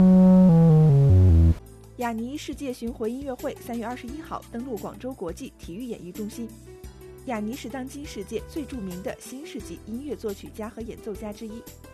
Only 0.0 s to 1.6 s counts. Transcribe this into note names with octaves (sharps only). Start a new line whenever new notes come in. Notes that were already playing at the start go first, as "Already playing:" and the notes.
Already playing: F#3
E3
D#3
C#3
F#2
E2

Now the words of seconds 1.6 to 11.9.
雅尼世界巡回音乐会三月二十一号登陆广州国际体育演艺中心。雅尼是当今世界最著名的新世纪音乐作曲家和演奏家之一，